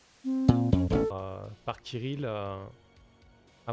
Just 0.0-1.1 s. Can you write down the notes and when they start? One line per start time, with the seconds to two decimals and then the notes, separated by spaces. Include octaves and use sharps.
0.24 C4
0.48 A#2
0.72 F2 C#4
0.90 E1 A1 C#4 A4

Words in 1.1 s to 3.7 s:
euh, par Kirill, euh, a